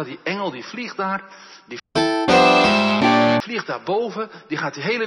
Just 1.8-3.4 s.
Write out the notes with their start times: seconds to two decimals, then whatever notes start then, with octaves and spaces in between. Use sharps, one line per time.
1.96 E4 A4 G5 A5
2.28 F3 G3 B3 D4 C5 E5
2.64 G#2 F4
3.02 A#2 D4 G4 C#5 D5